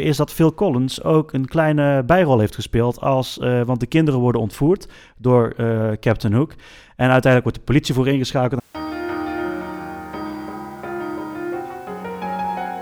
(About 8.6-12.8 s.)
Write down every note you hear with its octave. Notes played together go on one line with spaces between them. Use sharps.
D#2 D#4
F4
D#2 D#4
F4
D#4
F#3
D#4
D#2
C#2 D#4
C#2
C#2 F4
D#4
C#2 D#4
F4
C4 F#4
F#4
F#2 G#4
A#4
F#3 G#5
G#5
C4 F#5